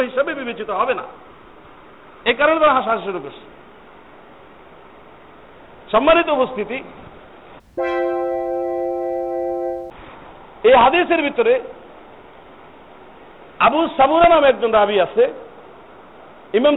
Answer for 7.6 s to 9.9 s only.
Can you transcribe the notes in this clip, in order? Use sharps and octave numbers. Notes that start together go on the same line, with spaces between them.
F4 C5 E5 G5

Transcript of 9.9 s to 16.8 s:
এই হাদিসের ভিতরে আবু সাবুরা নামে একজন রাবি আছে, ইমাম